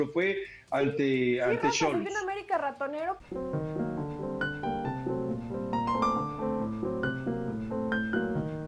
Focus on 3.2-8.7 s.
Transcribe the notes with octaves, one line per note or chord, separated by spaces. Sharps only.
F#3 C4
D#3
F#3 A#3
D3
G3 C4
D3 F#6
G3 A#3 G5
C3 A5
F#3 A3 C4
A#2
G3 C4
A#2 A#5
C6
A3 C4
D6
D3
A3 C4
A2
F#3 C4
C3 F#6
F#3 A#3
A2
A3 C4
A2 G6
F#3 A#3 F#6
D#3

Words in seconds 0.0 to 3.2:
lo fue ante, ante Sería un América ratonero,